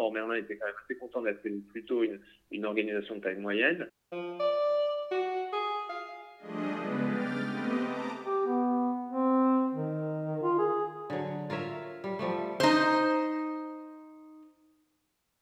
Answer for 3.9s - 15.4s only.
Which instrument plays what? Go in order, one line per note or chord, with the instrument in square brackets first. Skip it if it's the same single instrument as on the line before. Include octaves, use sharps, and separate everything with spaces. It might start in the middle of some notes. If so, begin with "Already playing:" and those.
[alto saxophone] F3
D5
F#4
G#4
F5
[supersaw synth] F3 G3 A3 D4 G#4 D#5
C#3 G#3 B3 D4 B4
G5 D6 F6 A6
A3 B3 C4 G4 B4 D#5
A5 A#5 D6
[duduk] G4
B3
C4
D#3
F4
G#4
[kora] D3 F#3
F4 A#4 C#5 E5
G3
F3 G3 A3
[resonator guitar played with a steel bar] D#4 C5